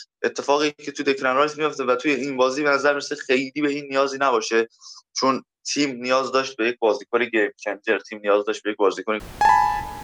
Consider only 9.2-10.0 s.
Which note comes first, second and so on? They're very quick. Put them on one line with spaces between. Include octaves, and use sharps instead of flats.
G#5 A5 B5